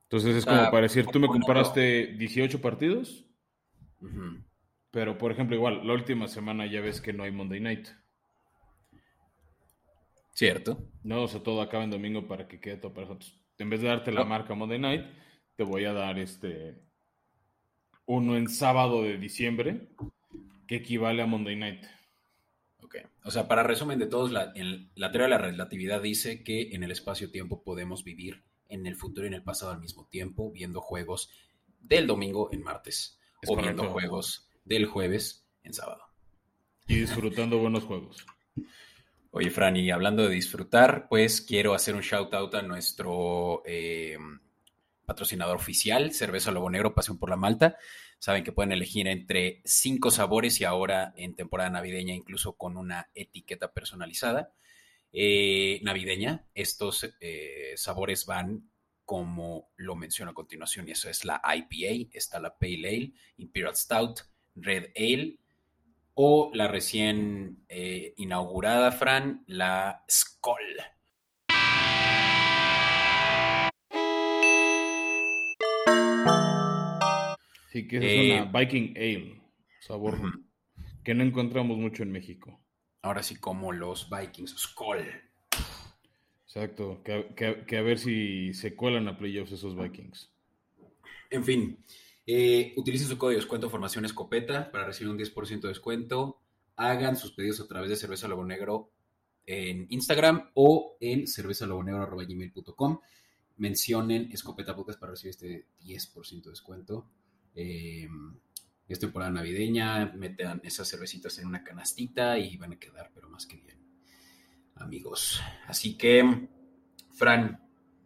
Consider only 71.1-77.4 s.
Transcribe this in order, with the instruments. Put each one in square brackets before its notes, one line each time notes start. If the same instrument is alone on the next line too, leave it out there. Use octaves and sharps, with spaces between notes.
[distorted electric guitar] E4 G4
[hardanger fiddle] E4 G#4
[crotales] E7
[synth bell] A4 E5 D6
A#3 F4 D#5 E6 G6 A#6
D#3 F#3 E5 D6 E6
D5 G5 A#5 D6 D#6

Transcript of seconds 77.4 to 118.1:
Sí, que es una Viking Ale, sabor que no encontramos mucho en México. Ahora sí, como los Vikings, Skoll. Exacto, que, a ver si se cuelan a playoffs esos Vikings. En fin, eh, utilicen su código de descuento Formación Escopeta para recibir un 10% de descuento. Hagan sus pedidos a través de Cerveza Lobo Negro en Instagram o en cervezalobonegro.gmail.com. Mencionen Escopeta Podcast para recibir este 10% de descuento. Eh, es temporada navideña, metan esas cervecitas en una canastita y van a quedar, pero más que bien, amigos. Así que, Fran,